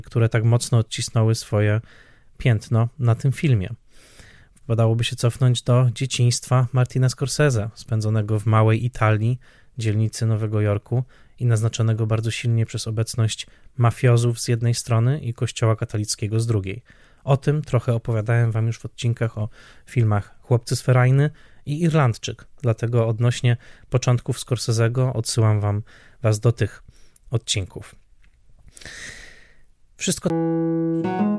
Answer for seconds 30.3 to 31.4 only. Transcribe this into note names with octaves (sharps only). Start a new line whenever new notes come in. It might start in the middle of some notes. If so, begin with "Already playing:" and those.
Already playing: E3
F#3
G#3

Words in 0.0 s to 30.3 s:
które tak mocno odcisnęły swoje piętno na tym filmie. Wypadałoby się cofnąć do dzieciństwa Martina Scorsese, spędzonego w małej Italii, dzielnicy Nowego Jorku i naznaczonego bardzo silnie przez obecność mafiozów z jednej strony i kościoła katolickiego z drugiej. O tym trochę opowiadałem wam już w odcinkach o filmach Chłopcy z Ferajny i Irlandczyk, dlatego odnośnie początków Scorsese'ego odsyłam wam was do tych odcinków. Wszystko